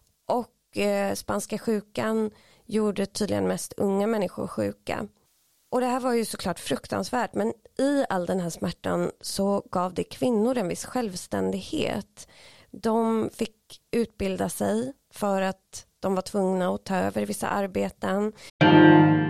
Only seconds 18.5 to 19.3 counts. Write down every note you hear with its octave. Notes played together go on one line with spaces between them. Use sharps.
G#2 D#3 F3 G3 A#3 F4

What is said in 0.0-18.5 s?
Och eh, spanska sjukan gjorde tydligen mest unga människor sjuka. Och det här var ju såklart fruktansvärt men i all den här smärtan så gav det kvinnor en viss självständighet. De fick utbilda sig för att de var tvungna att ta över vissa arbeten,